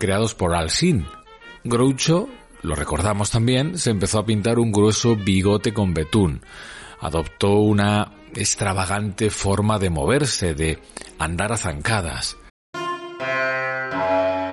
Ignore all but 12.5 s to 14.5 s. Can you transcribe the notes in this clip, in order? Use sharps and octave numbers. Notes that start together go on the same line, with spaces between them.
F4
C3
F#2